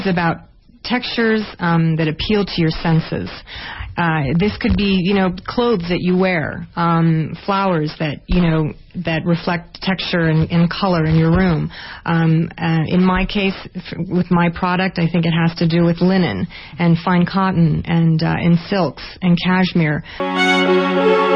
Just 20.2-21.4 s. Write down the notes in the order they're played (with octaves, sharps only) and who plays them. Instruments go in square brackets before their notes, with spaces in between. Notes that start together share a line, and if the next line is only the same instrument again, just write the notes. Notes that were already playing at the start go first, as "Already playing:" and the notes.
Already playing: [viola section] F#3 C#4
F#5
F#4
A4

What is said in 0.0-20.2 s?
about textures um, that appeal to your senses. Uh, this could be, you know, clothes that you wear, um, flowers that, you know, that reflect texture and, and color in your room. Um, uh, in my case, f- with my product, I think it has to do with linen and fine cotton and uh, and silks and cashmere,